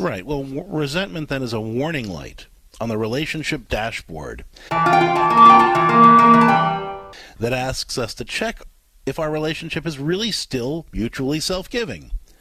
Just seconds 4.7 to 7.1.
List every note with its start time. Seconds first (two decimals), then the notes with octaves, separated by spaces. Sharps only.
4.71 E3 A5
4.86 F4
4.93 G5
5.01 F4
5.15 E3 A5
5.30 A#3
5.37 A5
5.45 F4 G5
5.59 F4 A5
5.75 E3
5.89 A#3
6.04 E3
6.19 A#3
6.33 E3
6.41 A5
6.48 G3 G5